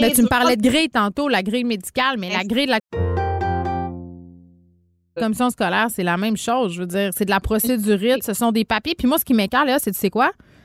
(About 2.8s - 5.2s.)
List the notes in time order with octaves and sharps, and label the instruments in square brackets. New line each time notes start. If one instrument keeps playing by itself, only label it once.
[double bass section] F2 [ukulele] A#4
[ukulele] G4
[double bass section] F2 [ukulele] G4
[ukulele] G4